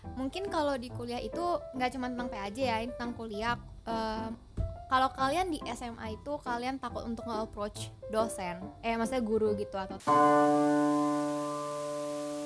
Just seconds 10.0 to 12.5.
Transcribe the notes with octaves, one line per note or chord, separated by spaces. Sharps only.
D3 D4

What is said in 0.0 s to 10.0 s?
Mungkin kalau di kuliah itu nggak cuma tentang PAJ ya, tentang kuliah. Eh, kalau kalian di SMA itu kalian takut untuk nge-approach dosen, eh maksudnya guru gitu atau